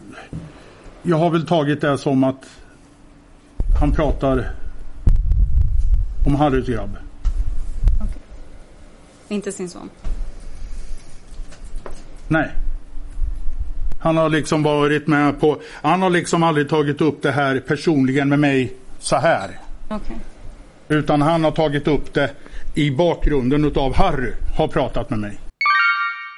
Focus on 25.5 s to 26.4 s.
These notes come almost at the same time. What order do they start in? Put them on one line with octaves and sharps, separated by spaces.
C#7 D6 G6 A#6 F6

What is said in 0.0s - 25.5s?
Jag har väl tagit det som att han pratar om Harrys grabb. Inte sin son? Nej. Han har liksom varit med på... Han har liksom aldrig tagit upp det här personligen med mig så här. Okej. Utan han har tagit upp det i bakgrunden utav Harry har pratat med mig.